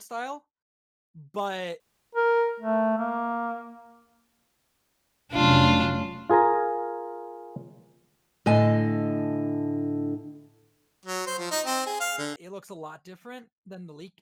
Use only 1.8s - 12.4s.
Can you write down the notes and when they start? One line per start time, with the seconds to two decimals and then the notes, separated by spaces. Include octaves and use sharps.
2.15 A#4
2.60 A3
2.98 A#3
5.33 F1 F#3 C#4 D4 F4
6.30 F4 G#4 A#4 G#5 A#5
8.46 A2 D3 D#5 G#5 A5
11.05 F#3
11.26 C5
11.39 F3
11.51 D#4
11.66 C4
11.86 G#4
12.00 F5
12.18 D3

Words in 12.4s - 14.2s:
it looks a lot different than the leaked